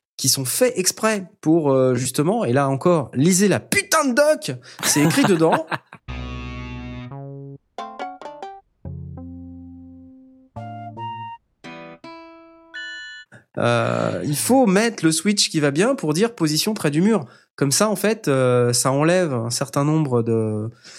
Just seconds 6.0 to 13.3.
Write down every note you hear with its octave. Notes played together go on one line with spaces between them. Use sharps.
C2 B2
C#3
A3 C4 F5
C#4 F#5
D#3 D4
G4
F2 C#3
C4
A2 D4 F5
A#2 A#5
E3 G3 B3
E4
F#6 A6 F#7